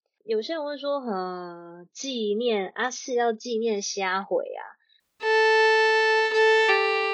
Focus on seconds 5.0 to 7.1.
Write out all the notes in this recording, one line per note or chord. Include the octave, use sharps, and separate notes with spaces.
A4
A4
G4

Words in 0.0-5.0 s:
有些人会说，呃，纪念啊是要纪念瞎毁啊。